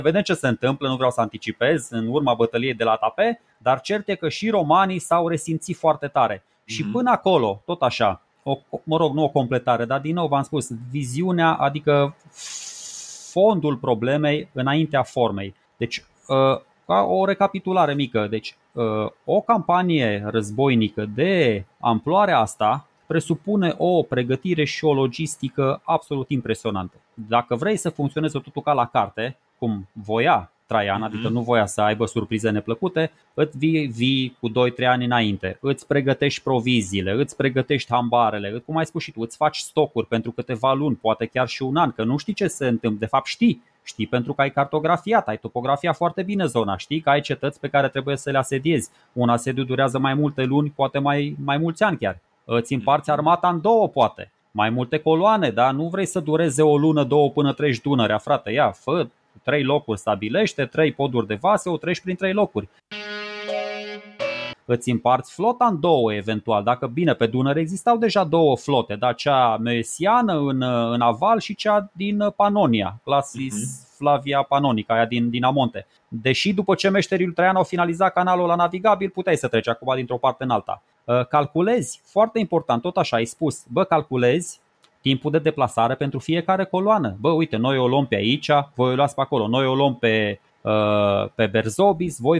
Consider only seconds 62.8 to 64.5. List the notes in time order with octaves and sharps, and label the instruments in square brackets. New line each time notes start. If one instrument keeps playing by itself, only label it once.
[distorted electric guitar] G#3
[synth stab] C#5 D#5 F#5
[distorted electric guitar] B2 E4 [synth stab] C#5 D5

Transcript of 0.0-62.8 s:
vedem ce se întâmplă, nu vreau să anticipez în urma bătăliei de la Tape, dar cert e că și romanii s-au resimțit foarte tare. Mm-hmm. Și mhm. până acolo, tot așa, o, mă rog, nu o completare, dar din nou v-am spus, viziunea, adică fondul problemei înaintea formei. Deci, uh, ca o recapitulare mică, deci uh, o campanie războinică de amploarea asta presupune o pregătire și o logistică absolut impresionantă. Dacă vrei să funcționeze totul ca la carte, cum voia Traian, mm-hmm. adică nu voia să aibă surprize neplăcute, îți vii, vii cu 2-3 ani înainte, îți pregătești proviziile, îți pregătești hambarele, cum ai spus și tu, îți faci stocuri pentru câteva luni, poate chiar și un an, că nu știi ce se întâmplă, de fapt știi, Știi pentru că ai cartografiat, ai topografia foarte bine zona, știi că ai cetăți pe care trebuie să le asediezi. Un asediu durează mai multe luni, poate mai, mai mulți ani chiar. Îți împarți armata în două, poate. Mai multe coloane, dar nu vrei să dureze o lună, două până treci Dunărea, frate. Ia, fă trei locuri stabilește, trei poduri de vase, o treci prin trei locuri.